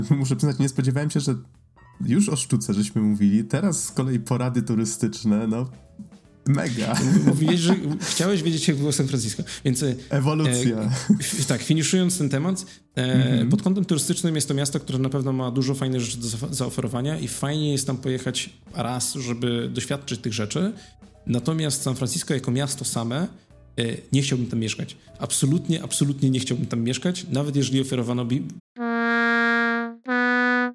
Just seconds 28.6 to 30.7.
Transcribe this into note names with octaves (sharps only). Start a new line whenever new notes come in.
A#3
B3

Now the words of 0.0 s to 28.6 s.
muszę przyznać, nie spodziewałem się, że już o sztuce żeśmy mówili, teraz z kolei porady turystyczne, no mega. Mówiłeś, że chciałeś wiedzieć, jak było San Francisco, więc... E, Ewolucja. E, tak, finiszując ten temat, e, mm -hmm. pod kątem turystycznym jest to miasto, które na pewno ma dużo fajnych rzeczy do zaoferowania i fajnie jest tam pojechać raz, żeby doświadczyć tych rzeczy, natomiast San Francisco jako miasto same nie chciałbym tam mieszkać. Absolutnie, absolutnie nie chciałbym tam mieszkać, nawet jeżeli oferowano by,